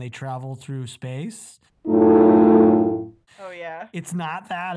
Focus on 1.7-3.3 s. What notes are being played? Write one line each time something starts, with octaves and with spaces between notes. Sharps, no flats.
F#2 A2 A3 D#4 F4